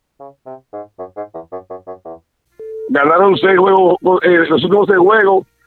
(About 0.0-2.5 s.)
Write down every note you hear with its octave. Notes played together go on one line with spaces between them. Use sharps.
C#3
C3
G#2
F#2
G#2
E2
F#2
F#2
F#2
E2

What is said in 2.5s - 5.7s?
Ganaron seis juegos, eh, los últimos seis juegos